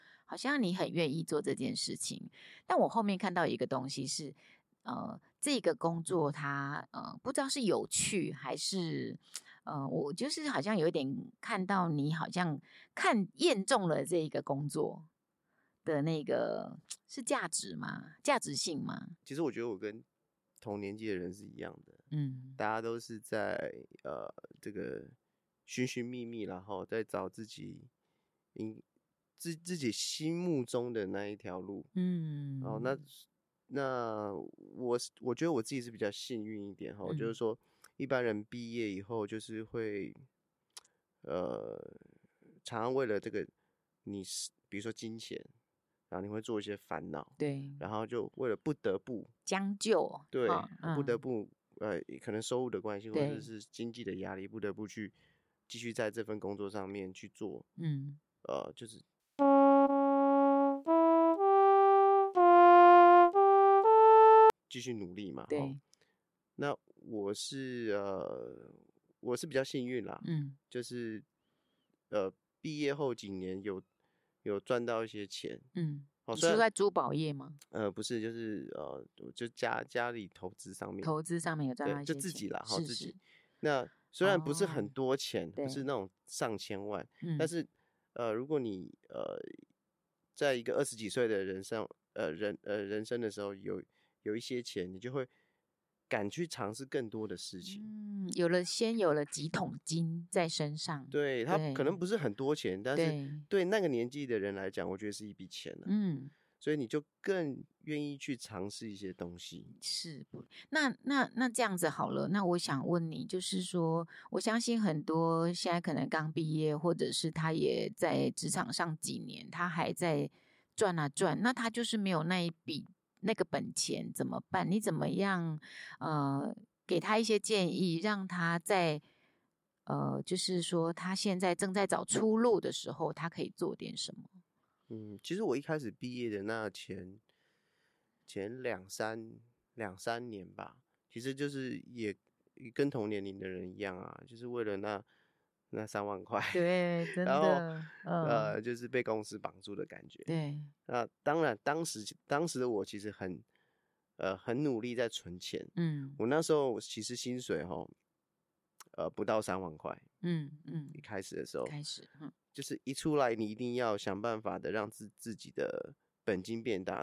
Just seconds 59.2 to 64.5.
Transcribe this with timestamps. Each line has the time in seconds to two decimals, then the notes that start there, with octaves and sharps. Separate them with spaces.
59.40 C#4
59.88 C#4
60.88 E4
61.38 G4
62.37 F4
63.35 G4
63.85 A4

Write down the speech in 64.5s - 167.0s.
继续努力嘛，对。那我是呃，我是比较幸运啦，嗯，就是呃。毕业后几年有有赚到一些钱，嗯，你是在珠宝业吗？呃，不是，就是呃，就家家里投资上面，投资上面有赚到一些钱，就自己啦，哈，自己。那虽然不是很多钱，哦、不是那种上千万，嗯、但是呃，如果你呃，在一个二十几岁的人生呃人呃人生的时候有有一些钱，你就会。敢去尝试更多的事情，嗯，有了先有了几桶金在身上，对，他可能不是很多钱，但是对那个年纪的人来讲，我觉得是一笔钱了，嗯，所以你就更愿意去尝试一些东西。是不？那那那这样子好了，那我想问你，就是说，我相信很多现在可能刚毕业，或者是他也在职场上几年，他还在赚啊赚，那他就是没有那一笔。那个本钱怎么办？你怎么样？呃，给他一些建议，让他在呃，就是说他现在正在找出路的时候，他可以做点什么？嗯，其实我一开始毕业的那前前两三两三年吧，其实就是也跟同年龄的人一样啊，就是为了那。那三万块， 对，真的，然后、嗯、呃，就是被公司绑住的感觉。对，那当然，当时当时的我其实很呃很努力在存钱。嗯，我那时候其实薪水哈，呃，不到三万块。嗯嗯，一开始的时候，开始，嗯，就是一出来，你一定要想办法的让自自己的本金变大。